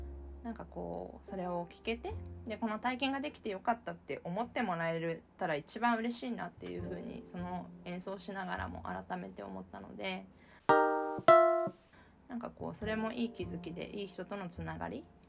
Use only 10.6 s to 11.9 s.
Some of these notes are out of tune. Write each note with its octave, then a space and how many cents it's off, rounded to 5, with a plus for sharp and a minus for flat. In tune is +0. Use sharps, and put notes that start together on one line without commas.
D#4 -15 G4 +0 A#4 +0
F4 +0 E5 +0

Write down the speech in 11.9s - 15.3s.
なんかこうそれもいい気づきでいい人とのつながり